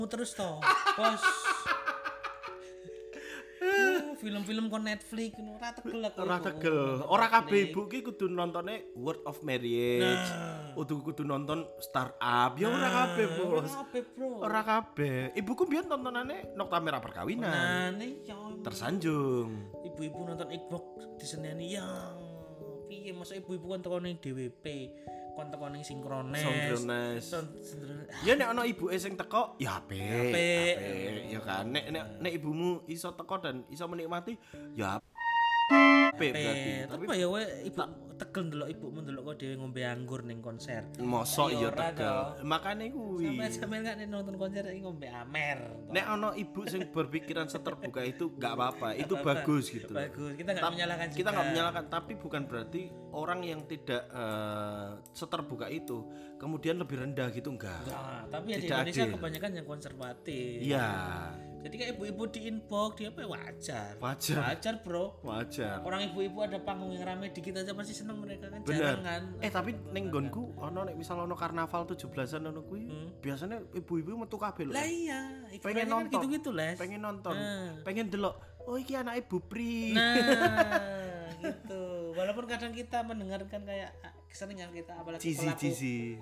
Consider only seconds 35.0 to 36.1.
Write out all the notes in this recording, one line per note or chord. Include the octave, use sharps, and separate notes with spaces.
A#5
C#4 D5 E5 C6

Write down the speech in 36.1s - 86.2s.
apik berarti. Eh, Tapi ya we ibu tegel ndelok ibumu ndelok kok dhewe ngombe anggur ning konser mosok Ya ya ora tegel. Makane kuwi. sampe sampe gak nih nonton konser iki ngombe amer Nek ana ibu sing berpikiran seterbuka itu nggak apa-apa, itu bagus gitu. bagus kita nggak menyalahkan kita nggak menyalahkan tapi bukan berarti orang yang tidak eh, seterbuka itu kemudian lebih rendah gitu enggak? Nah, tapi ya di Tidak Indonesia adil. kebanyakan yang konservatif. Iya. Jadi kayak ibu-ibu di inbox dia apa ya? Wajar. Wajar. Wajar bro. Wajar. Orang ibu-ibu ada panggung yang rame dikit aja pasti seneng mereka kan. Bener jarang kan? Eh tapi neng gonku ono nek misal ono karnaval 17-an ono kuwi biasanya ibu-ibu metu kabeh lho. Lah iya pengen kan nonton. gitu-gitu les. Pengen nonton. Pengen delok oh iki anak ibu pri nah gitu walaupun kadang kita mendengarkan kayak ah, seringan kita apalagi cici pelaku cici.